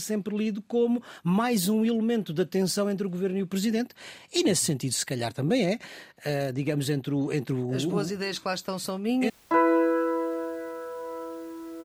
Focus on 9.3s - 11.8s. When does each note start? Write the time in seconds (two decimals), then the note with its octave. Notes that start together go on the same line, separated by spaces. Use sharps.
9.51 E4 B4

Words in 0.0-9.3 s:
sempre lido como mais um elemento da tensão entre o governo e o presidente, e nesse sentido, se calhar também é, uh, digamos, entre o, entre o. As boas ideias que lá estão são minhas.